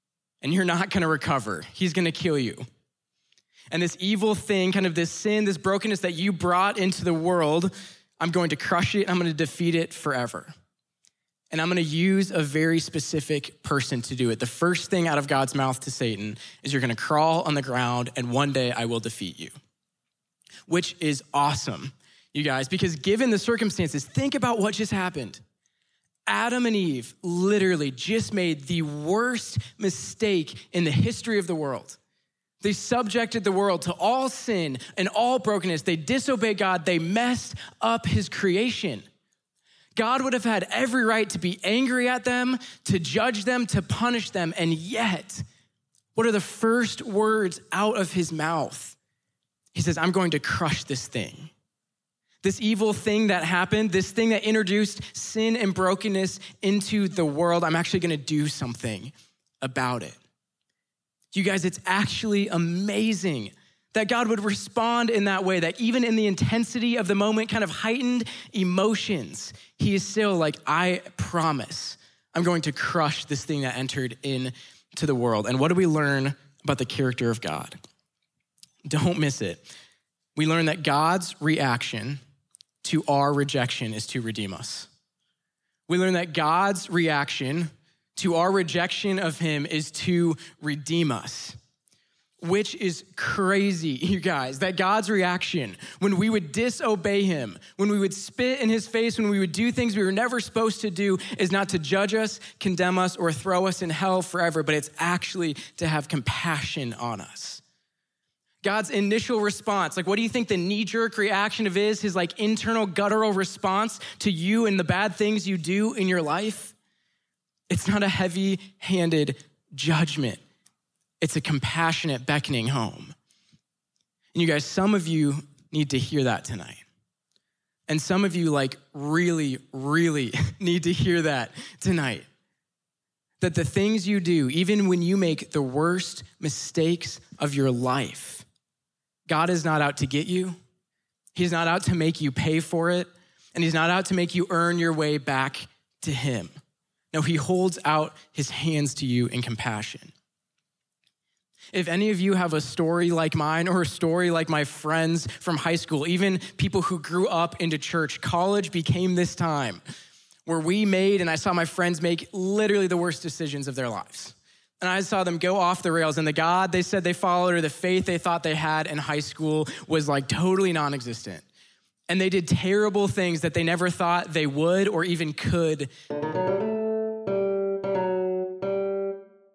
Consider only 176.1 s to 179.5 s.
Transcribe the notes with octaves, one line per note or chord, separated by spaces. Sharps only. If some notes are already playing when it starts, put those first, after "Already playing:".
D3
D#3
F#3
G3
A3
G3
G3
F#3
G3